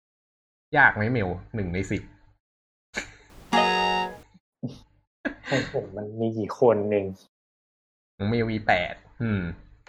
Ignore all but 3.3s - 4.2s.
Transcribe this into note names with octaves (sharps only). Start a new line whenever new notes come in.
F#3 A#3 G#4 B4 D#5 A#5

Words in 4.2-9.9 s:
ของผมมันมีกี่คนเองของเมลวีแปดอืม